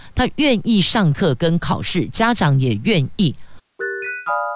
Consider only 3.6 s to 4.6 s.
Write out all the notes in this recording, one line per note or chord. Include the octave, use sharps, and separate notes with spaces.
G4 A#4 F#6 A6
F#6 B6 D#7
D5 F5 G#5 B5 D#6 F6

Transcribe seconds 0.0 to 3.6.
他愿意上课跟考试，家长也愿意。